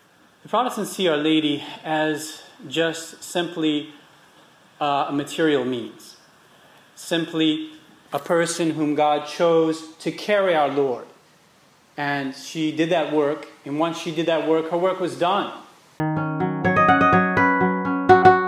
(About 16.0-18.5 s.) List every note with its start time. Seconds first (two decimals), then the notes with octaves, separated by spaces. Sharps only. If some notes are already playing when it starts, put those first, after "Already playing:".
Already playing: D#3
16.17 C#4
16.40 F#3
16.64 F#3 C#5
16.76 D#5
16.88 C#4 F#5
17.01 D#5
17.13 F#3 C#5
17.37 C#4 B4
17.61 F#3
17.85 C#4
18.09 F#3 F#4
18.25 F#4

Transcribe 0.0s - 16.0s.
The Protestants see Our Lady as just simply uh, a material means, simply a person whom God chose to carry our Lord. And she did that work, and once she did that work, her work was done.